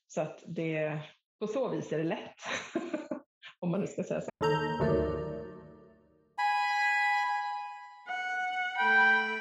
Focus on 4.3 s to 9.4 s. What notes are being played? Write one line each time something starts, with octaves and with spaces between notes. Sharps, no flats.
D#2 D#3 A4 A#5 G6
G1 D2 D#3 F#3 A3 D5
G#5 B5
F#5
A3 G5 B5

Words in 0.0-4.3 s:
så att det, på så vis är det lätt. Om man nu ska säga så.